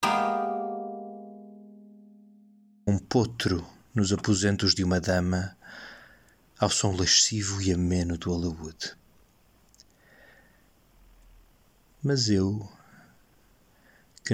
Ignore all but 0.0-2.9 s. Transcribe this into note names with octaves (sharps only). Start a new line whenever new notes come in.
G#3 A#3 B3 G4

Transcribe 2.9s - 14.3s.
um potro nos aposentos de uma dama ao som lascivo e ameno do alaúde. Mas eu que